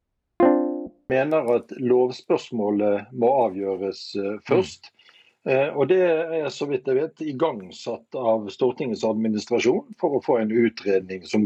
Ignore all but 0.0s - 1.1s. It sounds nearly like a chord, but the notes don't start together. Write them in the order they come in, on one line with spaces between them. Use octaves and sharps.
F4 C4 D4